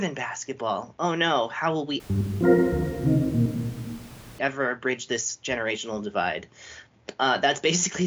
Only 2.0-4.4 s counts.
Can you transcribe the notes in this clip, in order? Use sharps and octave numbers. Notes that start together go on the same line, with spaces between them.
G2
F3 C4 F4 A#4
D2
C3 D#3
A#2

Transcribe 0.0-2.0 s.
than basketball. Oh no, how will we